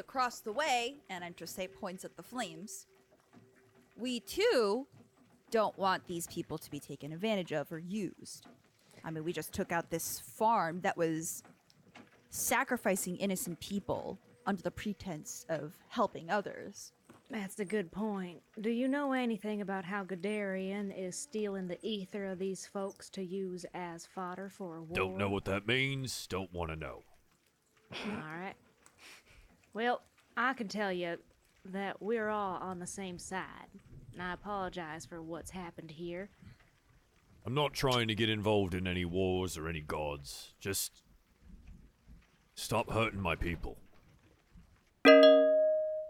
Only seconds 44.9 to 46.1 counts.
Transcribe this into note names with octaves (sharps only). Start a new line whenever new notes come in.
C#4 A#4 D#5
D#5